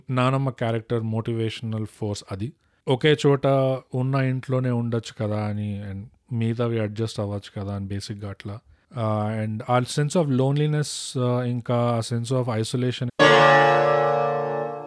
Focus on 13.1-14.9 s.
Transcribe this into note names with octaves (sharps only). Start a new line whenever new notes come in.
A#2 D3 C#5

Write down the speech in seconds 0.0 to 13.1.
నానమ్మ క్యారెక్టర్ మోటివేషనల్ ఫోర్స్ అది. ఒకే చోట ఉన్న ఇంట్లోనే ఉండొచ్చు కదా అని అండ్ మిగతావి అడ్జస్ట్ అవ్వచ్చు కదా అని బేసిక్గా అట్లా. అండ్ ఆ సెన్స్ ఆఫ్ లోన్లీనెస్ ఇంకా ఆ సెన్స్ ఆఫ్ ఐసోలేషన్